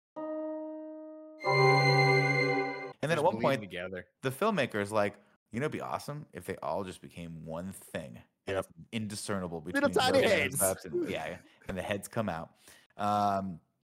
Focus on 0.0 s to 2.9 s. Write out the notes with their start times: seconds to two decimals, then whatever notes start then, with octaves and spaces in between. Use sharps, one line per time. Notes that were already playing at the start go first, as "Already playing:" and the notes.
0.16 D#4
1.44 C#3 G3 G4 B4 C5 D5 C7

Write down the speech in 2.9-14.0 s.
And then at one point, together. the filmmaker is like, you know, it'd be awesome if they all just became one thing. Yep. it's indiscernible between Little tiny heads. And, yeah, and the heads come out. Um,